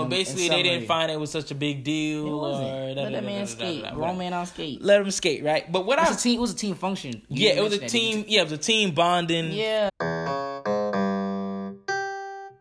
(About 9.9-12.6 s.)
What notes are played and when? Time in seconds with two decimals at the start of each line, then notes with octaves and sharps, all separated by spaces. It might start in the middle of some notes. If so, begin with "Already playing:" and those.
10.01 E2
10.26 C#3
10.66 G#2
10.93 G2
11.88 G4